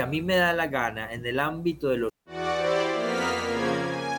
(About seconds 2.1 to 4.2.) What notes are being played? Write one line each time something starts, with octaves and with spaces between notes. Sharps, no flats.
E2 F#4 D5 F#5
E4 G4 C5 D5
F2 A#3 B3 F6 B6
C#3 F3 A#3 G#6
G#5